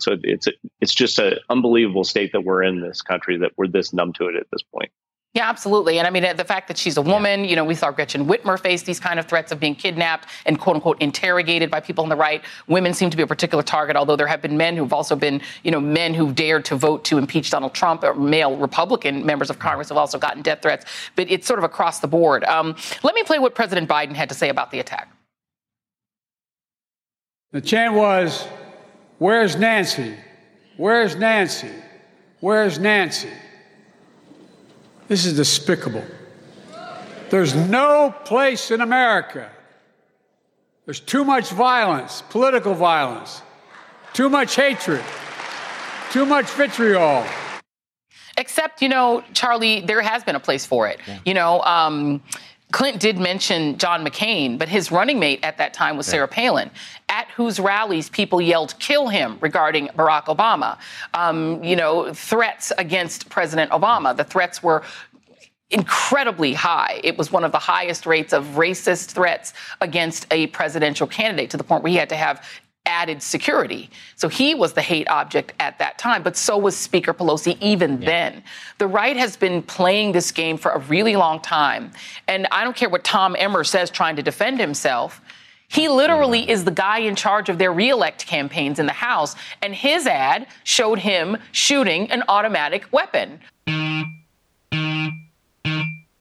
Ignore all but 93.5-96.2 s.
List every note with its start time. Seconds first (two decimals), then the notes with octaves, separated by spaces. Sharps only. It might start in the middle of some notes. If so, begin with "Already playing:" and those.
93.68 D#3
94.73 D#3
95.65 D#3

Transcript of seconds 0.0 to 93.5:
So it's it's just an unbelievable state that we're in this country that we're this numb to it at this point. Yeah, absolutely. And I mean, the fact that she's a woman, you know, we saw Gretchen Whitmer face these kind of threats of being kidnapped and quote unquote interrogated by people on the right. Women seem to be a particular target, although there have been men who've also been, you know, men who have dared to vote to impeach Donald Trump, or male Republican members of Congress have also gotten death threats. But it's sort of across the board. Um, let me play what President Biden had to say about the attack. The chant was, Where's Nancy? Where's Nancy? Where's Nancy? This is despicable. There's no place in America. There's too much violence, political violence, too much hatred, too much vitriol. Except, you know, Charlie, there has been a place for it. Yeah. You know, um, Clint did mention John McCain, but his running mate at that time was Sarah Palin, whose rallies people yelled "kill him" regarding Barack Obama. Um, you know, threats against President Obama. The threats were incredibly high. It was one of the highest rates of racist threats against a presidential candidate to the point where he had to have added security. So he was the hate object at that time, but so was Speaker Pelosi even yeah. then. The right has been playing this game for a really long time. And I don't care what Tom Emmer says trying to defend himself. He literally is the guy in charge of their reelect campaigns in the House, and his ad showed him shooting an automatic weapon.